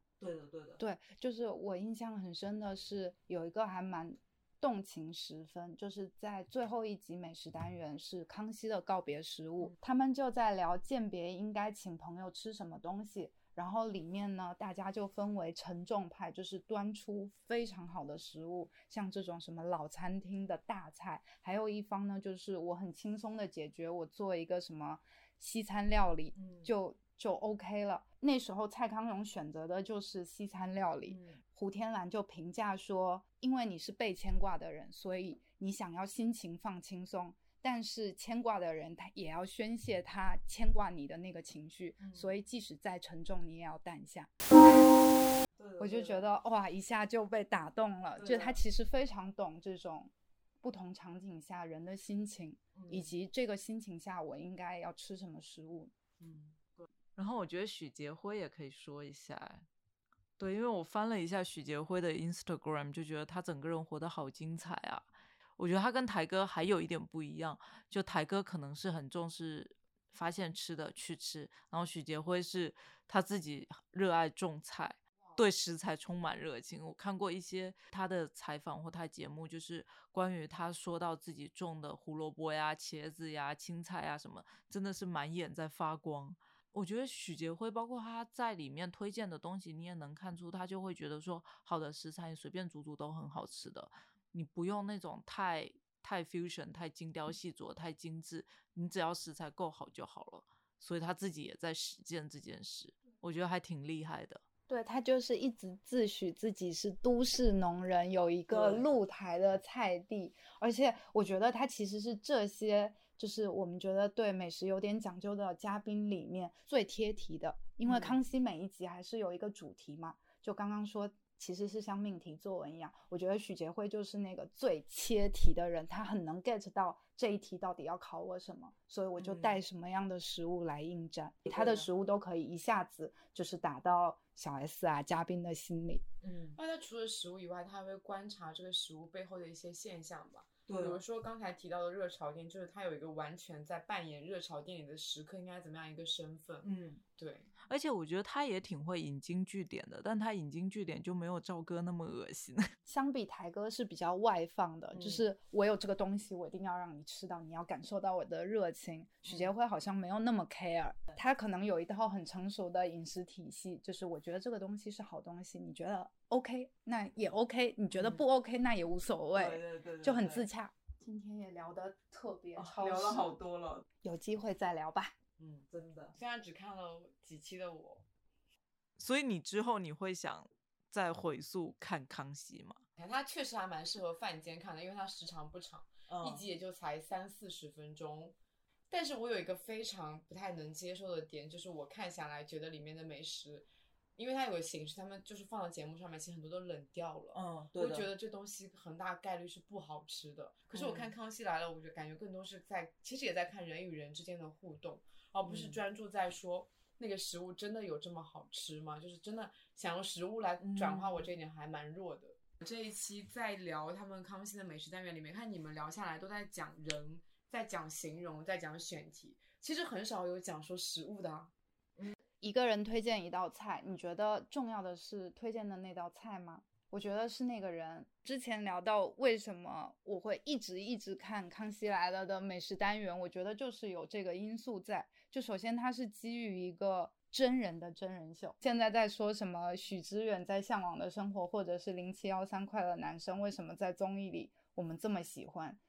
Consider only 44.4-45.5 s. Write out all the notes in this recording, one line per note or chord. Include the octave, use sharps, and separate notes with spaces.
C4 D#4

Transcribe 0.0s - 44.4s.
对的，对的，对，就是我印象很深的是有一个还蛮动情十分，就是在最后一集美食单元是康熙的告别食物，他们就在聊鉴别应该请朋友吃什么东西。然后里面呢，大家就分为沉重派，就是端出非常好的食物，像这种什么老餐厅的大菜；还有一方呢，就是我很轻松的解决，我做一个什么 西餐料理，嗯就就 OK 了。那时候蔡康永选择的就是西餐料理，嗯胡天蓝就评价说，因为你是被牵挂的人，所以你想要心情放轻松。但是牵挂的人，他也要宣泄他牵挂你的那个情绪，嗯所以即使再沉重，你也要淡下。